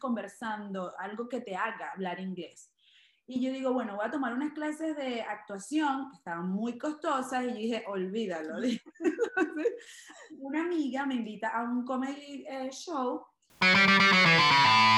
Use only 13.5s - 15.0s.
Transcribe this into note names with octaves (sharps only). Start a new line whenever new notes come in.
F#3
G3
G3
G3
F#3
E3
D3
C#3
A2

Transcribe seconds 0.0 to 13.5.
conversando, algo que te haga hablar inglés. Y yo digo, bueno, voy a tomar unas clases de actuación que estaban muy costosas y yo dije, olvídalo. una amiga me invita a un comedy eh, show